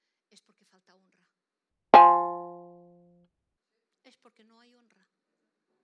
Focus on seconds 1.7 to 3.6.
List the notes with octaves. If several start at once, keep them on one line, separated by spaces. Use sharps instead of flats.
F3 G#5